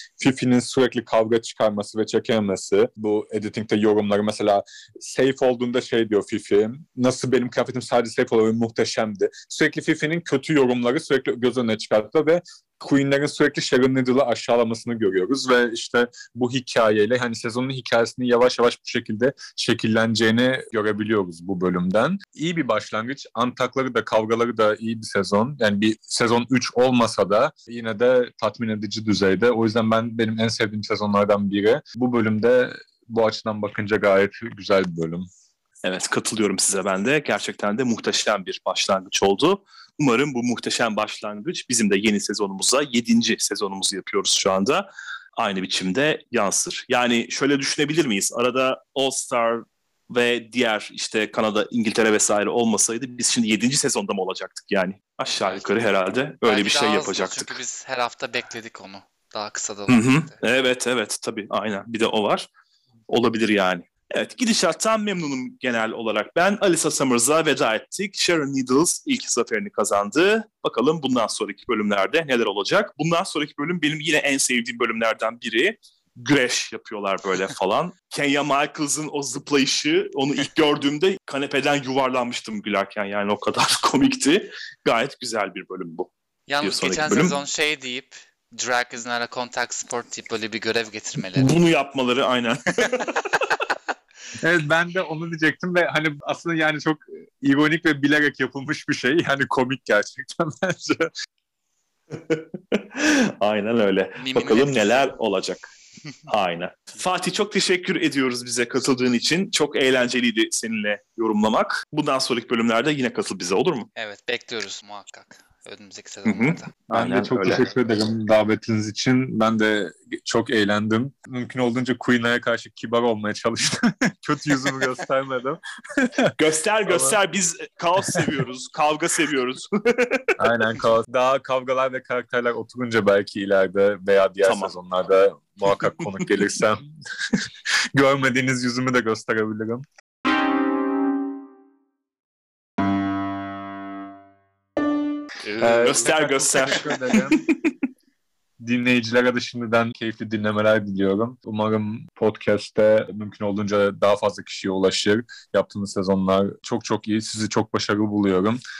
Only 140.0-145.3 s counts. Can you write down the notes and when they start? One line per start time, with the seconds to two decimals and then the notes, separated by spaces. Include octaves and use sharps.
140.25 C4 C#4 D#4 G4
142.78 G2
144.77 D4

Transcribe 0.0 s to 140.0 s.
Fifi'nin sürekli kavga çıkarması ve çekememesi. Bu editingde yorumları mesela safe olduğunda şey diyor Fifi. Nasıl benim kıyafetim sadece safe oluyor muhteşemdi. Sürekli Fifi'nin kötü yorumları sürekli göz önüne çıkarttı ve Queen'lerin sürekli Sharon Needle'ı aşağılamasını görüyoruz ve işte bu hikayeyle hani sezonun hikayesini yavaş yavaş bu şekilde şekilleneceğini görebiliyoruz bu bölümden. İyi bir başlangıç. Antakları da kavgaları da iyi bir sezon. Yani bir sezon 3 olmasa da yine de tatmin edici düzeyde. O yüzden ben benim en sevdiğim sezonlardan biri. Bu bölümde bu açıdan bakınca gayet güzel bir bölüm. Evet katılıyorum size ben de. Gerçekten de muhteşem bir başlangıç oldu. Umarım bu muhteşem başlangıç bizim de yeni sezonumuza, yedinci sezonumuzu yapıyoruz şu anda. Aynı biçimde yansır. Yani şöyle düşünebilir miyiz? Arada All Star ve diğer işte Kanada, İngiltere vesaire olmasaydı biz şimdi yedinci sezonda mı olacaktık yani? Aşağı yukarı herhalde öyle Belki bir şey yapacaktık. Çünkü biz her hafta bekledik onu. Daha kısa da Evet evet tabii aynen bir de o var. Olabilir yani. Evet gidişattan memnunum genel olarak. Ben Alisa Summers'a veda ettik. Sharon Needles ilk zaferini kazandı. Bakalım bundan sonraki bölümlerde neler olacak. Bundan sonraki bölüm benim yine en sevdiğim bölümlerden biri. Güreş yapıyorlar böyle falan. Kenya Michaels'ın o zıplayışı onu ilk gördüğümde kanepeden yuvarlanmıştım gülerken yani o kadar komikti. Gayet güzel bir bölüm bu. Yalnız geçen bölüm. sezon şey deyip drag is not a contact sport deyip böyle bir görev getirmeleri. Bunu yapmaları aynen. Evet ben de onu diyecektim ve hani aslında yani çok ironik ve bilerek yapılmış bir şey. Yani komik gerçekten bence. Aynen öyle. Miminin Bakalım etkisi. neler olacak. Aynen. Fatih çok teşekkür ediyoruz bize katıldığın için. Çok eğlenceliydi seninle yorumlamak. Bundan sonraki bölümlerde yine katıl bize olur mu? Evet bekliyoruz muhakkak önümüzdeki sezonlarda. Ben Aynen, de çok öyle. teşekkür ederim davetiniz için. Ben de çok eğlendim. Mümkün olduğunca Queen'e karşı kibar olmaya çalıştım. Kötü yüzümü göstermedim. göster göster. Ama... Biz kaos seviyoruz. kavga seviyoruz. Aynen kaos. Daha kavgalar ve karakterler oturunca belki ileride veya diğer tamam. sezonlarda muhakkak konuk gelirsem görmediğiniz yüzümü de gösterebilirim.